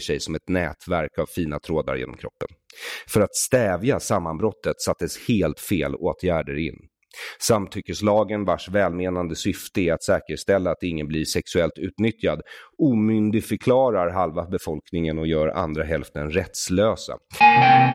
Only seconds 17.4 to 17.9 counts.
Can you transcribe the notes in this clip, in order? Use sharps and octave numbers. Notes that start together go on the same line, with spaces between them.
A#3 G#5
C3
G5
A#3